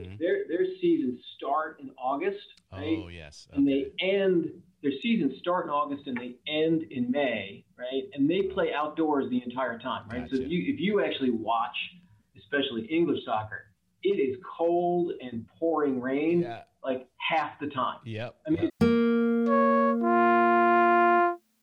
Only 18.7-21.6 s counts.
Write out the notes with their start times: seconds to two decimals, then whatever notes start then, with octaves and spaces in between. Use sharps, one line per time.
18.81 A#3
19.48 C#5
20.04 F4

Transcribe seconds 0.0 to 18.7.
Mhm. Their their seasons start in August, right? oh yes, and they end. Their seasons start in August and they end in May, right? And they play outdoors the entire time, right? So if you if you actually watch, especially English soccer, it is cold and pouring rain yeah, like half the time. yep. I mean, yep.